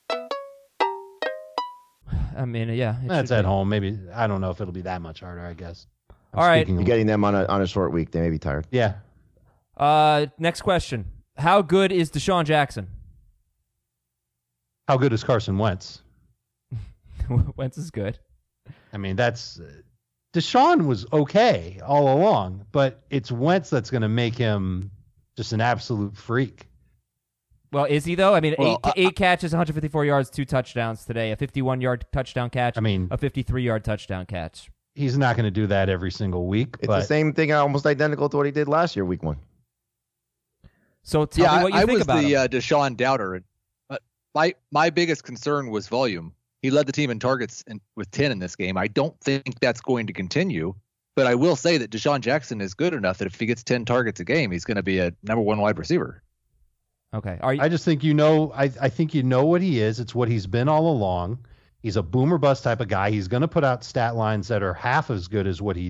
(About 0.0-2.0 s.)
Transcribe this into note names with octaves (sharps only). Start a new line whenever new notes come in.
B3 E5
C#5
G4 A5 A#5
C5 D#5
B5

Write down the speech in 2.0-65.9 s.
I mean, yeah, it That's at be. home. Maybe I don't know if it'll be that much harder. I guess. I'm All right. speaking- You're getting them on a on a short week. They may be tired. yeah. Uh, next question: How good is DeSean Jackson? How good is Carson Wentz? Wentz is good. I mean, that's DeSean was okay all along, but it's Wentz that's going to make him just an absolute freak. Well, is he though? I mean, Well, eight, eight catches, 154 yards, two touchdowns today. A 51-yard touchdown catch. I mean, a 53-yard touchdown catch. he's not going to do that every single week, It's but the same thing, almost identical to what he did last year, week one. So tell yeah, me what you I, I was about the him. uh, DeSean doubter. But my my biggest concern was volume. He led the team in targets in, with 10 in this game. I don't think that's going to continue. But I will say that DeSean Jackson is good enough that if he gets 10 targets a game, he's going to be a number one wide receiver. okay. Are you? I just think you know. I, I think you know what he is. It's what he's been all along. He's a boomer bust type of guy. He's going to put out stat lines that are half as good as what he